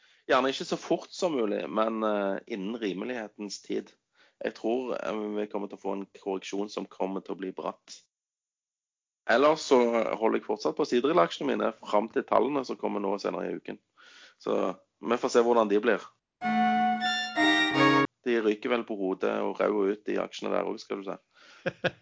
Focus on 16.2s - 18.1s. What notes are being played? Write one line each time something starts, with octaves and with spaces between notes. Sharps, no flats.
A3 F#5
F6 A6
D#4 G4 F5 D6 A#6
C#3 D#4 A#4 C#5 C#6